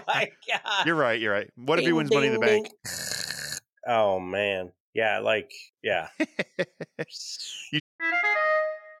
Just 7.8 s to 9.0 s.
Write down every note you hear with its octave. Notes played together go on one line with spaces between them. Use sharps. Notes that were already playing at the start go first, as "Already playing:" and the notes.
E4
F5
G#4
D#5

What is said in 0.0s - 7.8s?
my God. You're right. You're right. What if he Ding, wins Money in the Bank? Oh man. Yeah, like, yeah. You